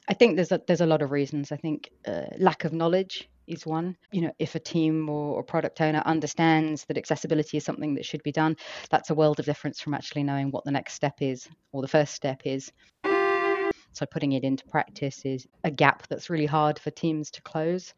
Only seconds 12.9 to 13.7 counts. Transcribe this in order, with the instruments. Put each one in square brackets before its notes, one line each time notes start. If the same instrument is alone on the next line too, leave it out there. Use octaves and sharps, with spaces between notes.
[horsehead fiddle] F4 G4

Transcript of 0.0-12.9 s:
I think there's a, there's a lot of reasons. I think uh, lack of knowledge is one. You know, if a team or, or, product owner understands that accessibility is something that should be done, that's a world of difference from actually knowing what the next step is or the first step is.